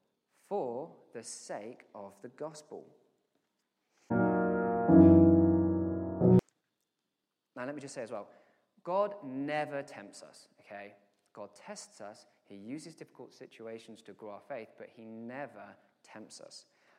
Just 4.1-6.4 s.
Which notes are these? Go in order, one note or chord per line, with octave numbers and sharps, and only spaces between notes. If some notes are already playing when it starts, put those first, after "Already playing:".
Already playing: A#2 F#3 A#3 D#4
F#2 E3 B3 D#4
B2 F#3 B3